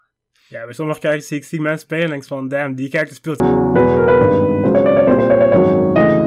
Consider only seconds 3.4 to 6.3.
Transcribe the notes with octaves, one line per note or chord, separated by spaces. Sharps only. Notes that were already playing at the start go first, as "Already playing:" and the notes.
Already playing: E2 C#3 F#3
E1 E2 B2 F#3 B4
A#4
B4
G#1 G2 D#3
C#2 C#3 F#3 C5
C#5
D5
C#5
C2 A#2 G3 C5
C5
C#5
C#5
G#1 F#2 D#3 F#3 C#5
D2 C#3 E3 D#5